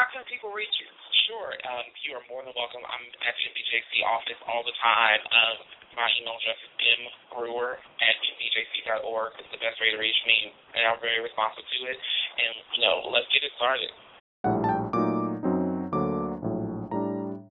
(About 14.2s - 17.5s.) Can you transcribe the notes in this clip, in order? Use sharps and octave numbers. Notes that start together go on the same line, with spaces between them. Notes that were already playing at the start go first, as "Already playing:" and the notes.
A#1 A2 G3 F#5
A5
G5
A#2 F#3 A3 D#4 D6
F#2 F#3 C4 D#4
D2 D3 F#3 A#3 D4 D6
A#1 A2 F#3
A2 G3 D4 A#5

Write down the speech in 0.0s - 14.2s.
How can people reach you? Sure. Um, you are more than welcome. I'm at the NBJC office all the time. Um, my email address is mbrewer at nbjc.org. It's the best way to reach me, and I'm very responsive to it. And, you know, let's get it started.